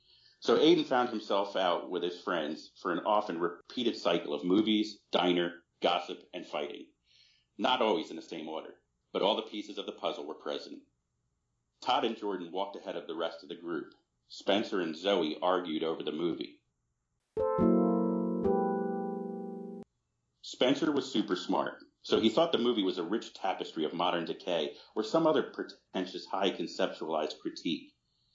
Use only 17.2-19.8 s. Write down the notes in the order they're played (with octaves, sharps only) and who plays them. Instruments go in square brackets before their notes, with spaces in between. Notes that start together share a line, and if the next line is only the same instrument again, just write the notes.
[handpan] A4 C5
F#3 A#3 E4
G#3 G4 B4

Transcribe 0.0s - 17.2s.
So Aiden found himself out with his friends for an often repeated cycle of movies, diner, gossip, and fighting. Not always in the same order, but all the pieces of the puzzle were present. Todd and Jordan walked ahead of the rest of the group. Spencer and Zoe argued over the movie.